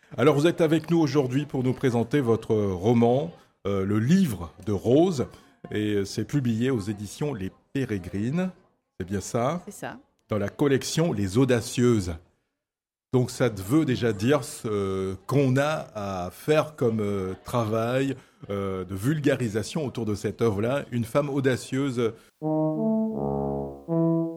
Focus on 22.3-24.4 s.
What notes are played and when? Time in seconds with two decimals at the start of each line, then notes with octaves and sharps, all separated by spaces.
22.43 D#3
22.76 A3
23.14 C#2
23.88 E3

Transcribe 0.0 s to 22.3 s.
Alors vous êtes avec nous aujourd'hui pour nous présenter votre roman, euh, le livre de Rose, et c'est publié aux éditions Les Pérégrines. C'est bien ça? C'est ça. Dans la collection Les Audacieuses. Donc ça veut déjà dire ce qu'on a à faire comme euh, travail euh, de vulgarisation autour de cette œuvre-là. Une femme audacieuse,